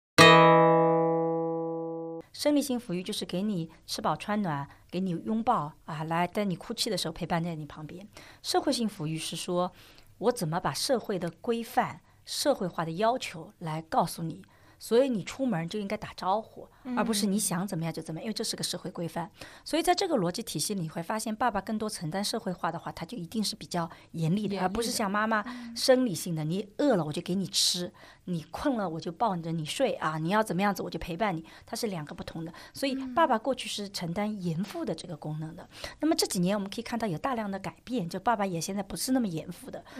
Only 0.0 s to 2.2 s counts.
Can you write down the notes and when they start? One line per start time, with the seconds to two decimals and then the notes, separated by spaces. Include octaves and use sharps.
0.18 E3 D#5